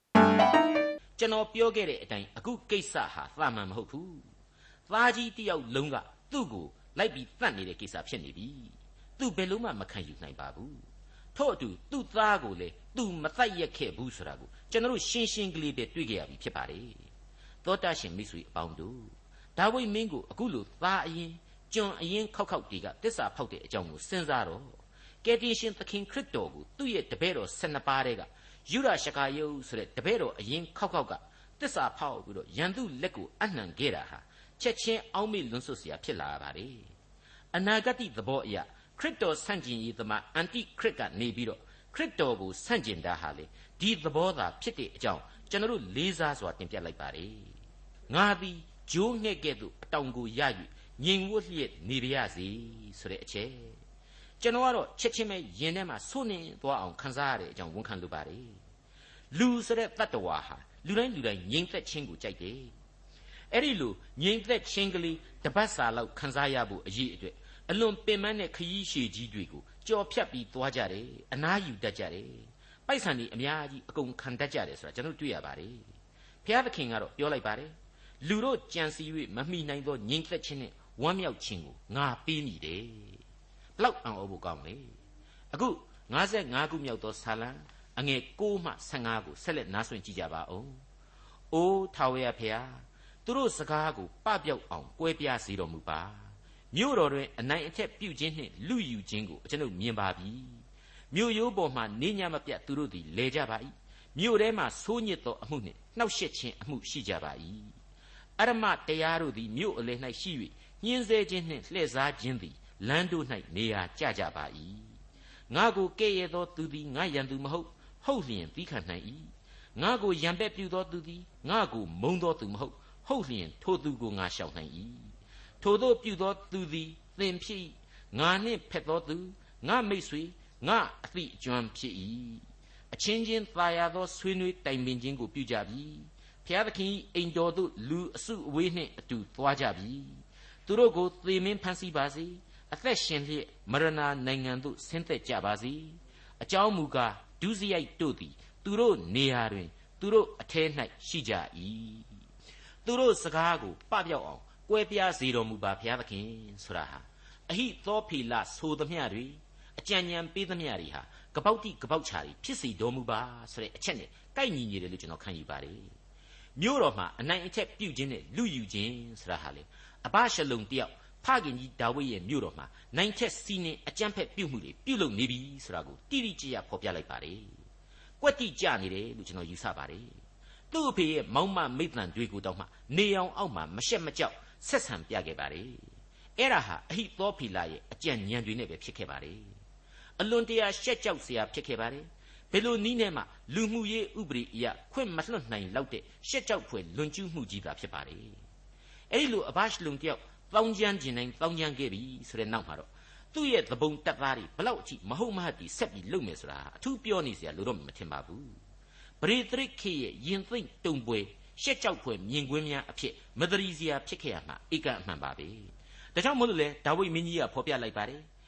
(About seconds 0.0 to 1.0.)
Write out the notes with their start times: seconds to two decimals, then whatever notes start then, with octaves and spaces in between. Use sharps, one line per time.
0.15 G2 A3 G#5
0.39 E5 F#5 G5 B5
0.53 D#4 E4 A#5
0.75 D5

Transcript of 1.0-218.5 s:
ကျွန်တော်ပြောခဲ့တဲ့အတိုင်းအခုကိစ္စဟာသာမန်မဟုတ်ဘူးသားကြီးတယောက်လုံးကသူ့ကိုလိုက်ပြီးတတ်နေတဲ့ကိစ္စဖြစ်နေပြီသူဘယ်လို့မှမခံယူနိုင်ပါဘူးထို့အတူသူ့သားကိုလေသူမတတ်ရက်ခဲ့ဘူးဆိုတာကိုကျွန်တော်ရှင်းရှင်းကလေးပဲတွေ့ကြရပြီဖြစ်ပါတယ်သောတာရှင်မိတ်ဆွေအပေါင်းတို့ဒါဝိမင်းကိုအခုလိုသားအရင်ကျွန်အရင်ခောက်ခောက်တီကတစ္ဆာဖောက်တဲ့အကြောင်းကိုစဉ်းစားတော့ ကယ်တင်ရှင်သခင်ခရစ်တော်ကိုသူ့ရဲ့တပည့်တော်12ပါးတဲ့က ယူရရှကာယုဆိုတဲ့တပည့်တော်အရင်ခောက်ခောက်ကတစ္ဆာဖောက်ပြီးတော့ရန်သူလက်ကိုအနှံခဲ့တာဟာချက်ချင်းအောင်းမေလွန်းဆွတ်เสียဖြစ်လာပါလေအနာဂတ်သဘောအရာခရစ်တော်ဆန့်ကျင်ရေးသမားအန်တိခရစ်ကနေပြီးတော့ခရစ်တော်ကိုဆန့်ကျင်တာဟာလေဒီသဘောသာဖြစ်တဲ့အကြောင်းကျွန်တော်တို့လေးစားစွာတင်ပြလိုက်ပါတယ်ငါသည်ဂျိုးငှဲ့ကဲ့သို့အတောင်ကိုရ၍ငြိမ်ဝတ်လျက်နေပါရစေဆိုတဲ့အချက်ကျွန်တော်ကတော့ချက်ချင်းပဲယင်ထဲမှာစိုးနေသွားအောင်ခံစားရတဲ့အကြောင်းဝန်ခံလိုပါတယ်လူဆိုတဲ့တတ္တဝါဟာလူတိုင်းလူတိုင်းငြိမ်သက်ခြင်းကိုကြိုက်တယ်အဲ့ဒီလိုငြိမ်သက်ခြင်းကလေးတပတ်စာလောက်ခံစားရဖို့အရေးအတွက်အလွန်ပင်ပန်းတဲ့ခရီးရှည်ကြီးတွေကိုကြော်ဖြတ်ပြီးသွားကြတယ်အနားယူတတ်ကြတယ်ပိုက်ဆံတွေအများကြီးအကုန်ခံတတ်ကြတယ်ဆိုတာကျွန်တော်တွေ့ရပါတယ်ဘုရားသခင်ကတော့ပြောလိုက်ပါတယ်လူတို့ကြံစီ၍မမိနိုင်သောငြိမ်သက်ခြင်းနဲ့ဝမ်းမြောက်ခြင်းကိုငါပေးမိတယ်ဘလောက်အံ့ဩဖို့ကောင်းလေအခု 55ခုမြောက်သောဆာလံ အငယ်6မှ15ကိုဆက်လက်နားဆွင့်ကြည့်ကြပါဦး အိုးထာဝရဖျားသူတို့စကားကိုပပျောက်အောင်ကွဲပြားစေတော်မူပါမြို့တော်တွင်အနိုင်အထက်ပြုခြင်းနှင့်လူယူခြင်းကိုကျွန်ုပ်မြင်ပါပြီမြို့ရိုးပေါ်မှနေညမပြတ်သူတို့သည်လဲကြပါ၏မြို့ထဲမှဆိုးညစ်သောအမှုနှင့်နှောက်ယှက်ခြင်းအမှုရှိကြပါ၏အရမတရားတို့သည်မြို့အလယ်၌ရှိ၍ညှင်းဆဲခြင်းနှင့်လှည့်စားခြင်းသည်လမ်းတို့၌နေရာကျကြပါ၏ငါကိုကဲ့ရဲ့သောသူသည်ငါရန်သူမဟုတ်ဟုတ်လျင်ပြီးခံနိုင်၏ငါကိုရံပက်ပြူသောသူသည်ငါကိုမုံသောသူမဟုတ်ဟုတ်လျင်ထိုသူကိုငါရှောင်နိုင်၏ထိုသို့ပြုသောသူသည်သင်ဖြစ်ငါနှင့်ဖက်သောသူငါမိတ်ဆွေငါအသည့်အကျွမ်းဖြစ်၏အချင်းချင်းသာယာသောဆွေးနွေးတိုင်ပင်ခြင်းကိုပြုကြပြီဖျားသခင်အိမ်တော်သို့လူအစုအဝေးနှင့်အတူသွားကြပြီသူတို့ကိုသေမင်းဖန်ဆီးပါစေအသက်ရှင်လျက်မရဏနိုင်ငံသို့ဆင်းသက်ကြပါစေအကြောင်းမူကားဒုစရိုက်တို့သည် သူတို့နေရာတွင်သူတို့အထဲ၌ရှိကြ၏သူတို့စကားကိုပပြောက်အောင်ကွဲပြားစေတော်မူပါဘုရားသခင်ဆိုတာဟာအဟိသောဖီလဆိုသမျှတွေအကြံဉာဏ်ပေးသမျှတွေဟာကပောက်တိကပောက်ချာတွေဖြစ်စီတော်မူပါဆိုတဲ့အချက်နဲ့ကိုက်ညီနေတယ်လို့ကျွန်တော်ခံယူပါတယ်မြို့တော်မှာအနိုင်အထက်ပြုတ်ခြင်းနဲ့လူယူခြင်းဆိုတာဟာလေအဘရှလုံတယောက်ဖခင်ကြီးဒါဝိဒ်ရဲ့မြို့တော်မှာနိုင်ထက်စီးနှင်းအကြမ်းဖက်ပြုမှုတွေပြုလုပ်နေပြီဆိုတာကိုတိတိကျကျဖော်ပြလိုက်ပါတယ်။ကွက်တိကျနေတယ်လို့ကျွန်တော်ယူဆပါတယ်။သူ့အဖေရဲ့မောင်မမိတ္တန်တွေကိုတောင်းမှနေအောင်အောက်မှာမရှက်မကြောက်ဆက်ဆံပြခဲ့ပါတယ်။အဲ့ဒါဟာအဟိသောဖီလာရဲ့အကြံဉာဏ်တွေနဲ့ပဲဖြစ်ခဲ့ပါတယ်။အလွန်တရာရှက်ကြောက်စရာဖြစ်ခဲ့ပါတယ်။ဘယ်လိုနည်းနဲ့မှလူမှုရေးဥပဒေအရခွင့်မလွှတ်နိုင်လောက်တဲ့ရှက်ကြောက်ဖွယ်လွန်ကျူးမှုကြီးသာဖြစ်ပါတယ်။အဲ့ဒီလိုအဘရှလုံတယောက်တောင်းကျမ်းကျင်တိုင်းတောင်းကျမ်းခဲ့ပြီဆိုတဲ့နောက်မှာတော့သူ့ရဲ့သဘုံတက်သားတွေဘလောက်အထိမဟုတ်မဟတ်ပြီးဆက်ပြီးလုပ်မယ်ဆိုတာအထူးပြောနေစရာလိုတော့မထင်ပါဘူးပရိသရိခေရဲ့ယင်သိမ့်တုံပွဲရှက်ကြောက်ဖွယ်မြင်ကွင်းများအဖြစ်မတရီစရာဖြစ်ခဲ့ရမှာဧကအမှန်ပါပဲဒါကြောင့်မို့လို့လေဒါဝိမင်းကြီးကဖော်ပြလိုက်ပါတယ်